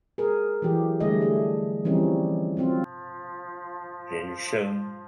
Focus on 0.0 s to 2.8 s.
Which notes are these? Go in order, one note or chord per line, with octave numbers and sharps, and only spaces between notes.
G#4 A#4
E3 F#3 G4
D3 G3 A3 G#4 D#5
A3 G#4
E3 F3 G3 C4 C#4 D#4
F#3 C4 F4